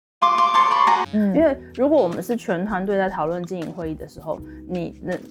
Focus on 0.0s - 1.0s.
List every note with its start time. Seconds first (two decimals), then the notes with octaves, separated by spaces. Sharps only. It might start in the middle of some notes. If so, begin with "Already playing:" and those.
0.22 F4 C6 D6
0.38 C6 D6
0.54 A4 C#5 C6 D6
0.71 B5 C#6
0.87 F#4 G#5 A#5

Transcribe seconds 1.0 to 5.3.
嗯，因为如果我们是全团队在讨论经营会议的时候，你那